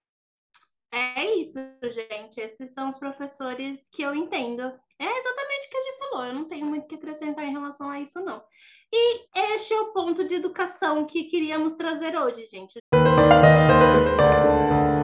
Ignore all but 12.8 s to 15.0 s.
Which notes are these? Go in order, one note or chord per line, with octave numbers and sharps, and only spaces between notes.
D#2 B4
C5
D#3 D5
F5
D#3 D#5
D#5
D#2 C5
B4
G#3 B4
C5
D2 D5
D5
D3
D2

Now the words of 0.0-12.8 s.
É isso, gente. Esses são os professores que eu entendo. É exatamente o que a gente falou. Eu não tenho muito o que acrescentar em relação a isso, não. E este é o ponto de educação que queríamos trazer hoje, gente.